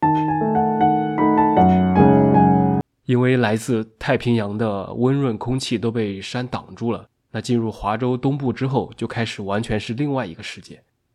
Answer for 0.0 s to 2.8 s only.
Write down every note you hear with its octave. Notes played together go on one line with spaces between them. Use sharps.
D#3 A5
G#5
A3 D#4
F#5
D#3 F#5
A3 D#4 B5
A5
F#2 F#5
C#3 G#3 D#4 G#5
F#2 G#5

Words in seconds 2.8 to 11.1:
因为来自太平洋的温润空气都被山挡住了。那进入华州东部之后，就开始完全是另外一个世界，